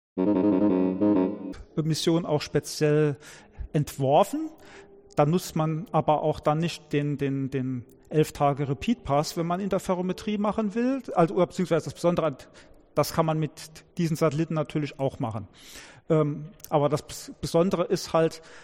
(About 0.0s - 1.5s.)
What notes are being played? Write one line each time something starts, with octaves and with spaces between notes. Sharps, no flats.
F#2
G#2
F#2
G#2
F#2
G#2
F#2
G#2
F#2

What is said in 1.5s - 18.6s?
Mission auch speziell entworfen. Da nutzt man aber auch dann nicht den, den, den 11 Tage Repeat Pass, wenn man Interferometrie machen will. Also, beziehungsweise das Besondere, das kann man mit diesen Satelliten natürlich auch machen. Ähm, aber das Bes- Besondere ist halt,